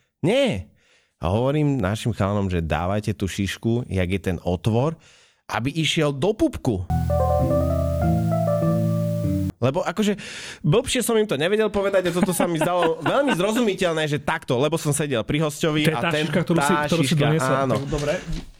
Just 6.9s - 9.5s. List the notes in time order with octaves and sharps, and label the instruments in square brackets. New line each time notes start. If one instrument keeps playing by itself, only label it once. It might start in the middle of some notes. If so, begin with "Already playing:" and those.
Already playing: [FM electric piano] E2 B2 F#5
D5
C5
D5
E2 C3 E3
D5
D#5
E5
A2 E3 F5
E5
D5
A2 E3 D5
F#2 D3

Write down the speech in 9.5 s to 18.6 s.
Lebo akože blbšie som im to nevedel povedať a toto sa mi zdalo veľmi zrozumiteľné, že takto, lebo som sedel pri hostovi To je a tá ten, šiška, ktorú si, ktorú si doniesol. áno. Dobre.